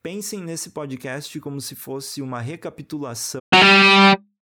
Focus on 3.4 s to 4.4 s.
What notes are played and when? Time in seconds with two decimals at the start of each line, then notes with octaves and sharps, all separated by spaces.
3.53 F#3
3.62 G3